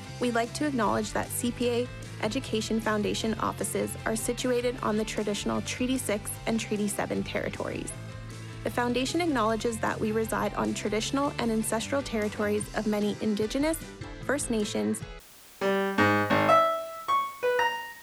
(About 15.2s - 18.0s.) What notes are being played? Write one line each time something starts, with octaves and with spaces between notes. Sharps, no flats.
G3
G#2
G#1
E5
C#6
B4
A#5